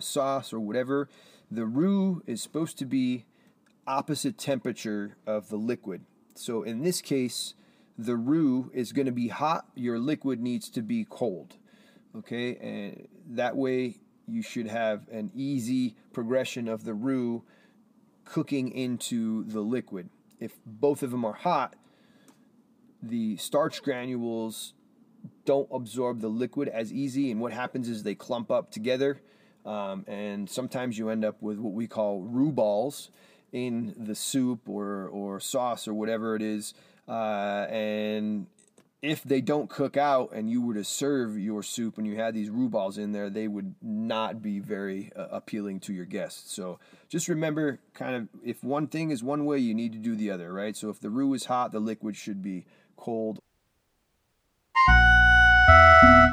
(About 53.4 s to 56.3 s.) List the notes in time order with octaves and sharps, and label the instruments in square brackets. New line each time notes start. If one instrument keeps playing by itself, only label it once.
[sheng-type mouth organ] A#5 C6
[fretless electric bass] A#1 [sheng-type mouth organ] F#5
[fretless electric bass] E2 [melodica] E5
[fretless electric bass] D1 B3 C4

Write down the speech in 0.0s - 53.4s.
sauce or whatever, the roux is supposed to be opposite temperature of the liquid. So in this case, the roux is going to be hot, your liquid needs to be cold. Okay, and that way you should have an easy progression of the roux cooking into the liquid. If both of them are hot, the starch granules don't absorb the liquid as easy, and what happens is they clump up together, um, and sometimes you end up with what we call roux balls in the soup or or sauce or whatever it is, uh, and if they don't cook out and you were to serve your soup and you had these roux balls in there, they would not be very uh, appealing to your guests. So just remember, kind of, if one thing is one way, you need to do the other, right? So if the roux is hot, the liquid should be cold